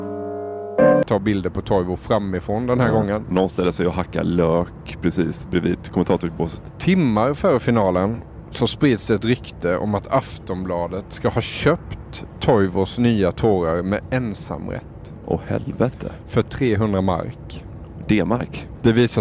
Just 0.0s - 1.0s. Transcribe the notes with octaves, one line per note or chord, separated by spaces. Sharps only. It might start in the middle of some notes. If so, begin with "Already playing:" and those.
Already playing: G2 G#3
D3 F#3 B3 C5 D5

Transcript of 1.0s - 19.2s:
ta bilder på Toivo framifrån den här Ja. gången. Någon ställer sig och hackar lök precis bredvid kommentatorsbåset. Timmar före finalen så sprids det ett rykte om att Aftonbladet ska ha köpt Toivos nya tårar med ensamrätt Åh helvete. för 300 mark. D-mark. Det visar